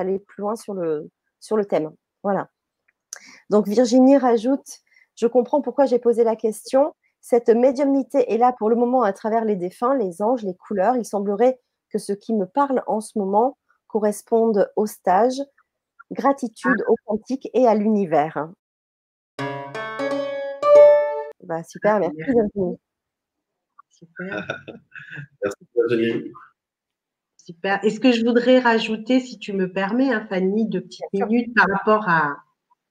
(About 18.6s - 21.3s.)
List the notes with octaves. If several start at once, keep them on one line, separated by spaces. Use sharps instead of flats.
C#3
A3
C#4
C#4
D5
A4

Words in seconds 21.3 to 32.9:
Bah, super, merci Virginie. Super. Merci Super. Et ce que je voudrais rajouter, si tu me permets, hein, Fanny, deux petites minutes par rapport à,